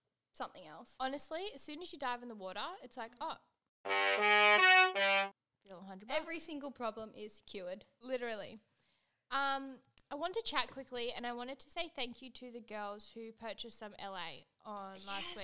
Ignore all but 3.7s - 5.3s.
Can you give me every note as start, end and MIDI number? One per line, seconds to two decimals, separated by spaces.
3.85 4.14 43
4.18 4.54 56
4.58 4.84 66
4.95 5.20 55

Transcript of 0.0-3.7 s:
something else. Honestly, as soon as you dive in the water, it's like, oh,